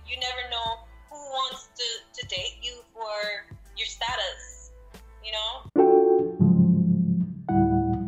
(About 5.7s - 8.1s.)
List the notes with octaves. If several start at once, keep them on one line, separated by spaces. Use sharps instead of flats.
D4 F4 F#4 A4 G5
G#2 C#3 F3 F#3 G#3
D2 A2 G3 E4 F#5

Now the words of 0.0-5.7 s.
you never know who wants to, to date you for your status. You know?